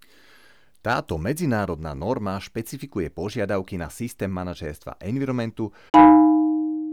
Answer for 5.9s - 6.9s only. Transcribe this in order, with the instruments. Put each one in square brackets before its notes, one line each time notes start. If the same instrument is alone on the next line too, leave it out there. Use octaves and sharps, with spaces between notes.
[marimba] D#4 F5 G#5 B5